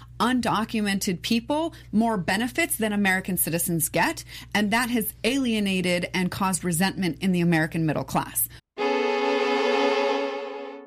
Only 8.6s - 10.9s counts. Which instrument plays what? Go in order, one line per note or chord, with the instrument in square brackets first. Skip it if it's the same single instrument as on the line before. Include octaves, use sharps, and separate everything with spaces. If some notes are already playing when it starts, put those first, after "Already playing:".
[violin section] B3 C#4 A4 [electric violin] G#4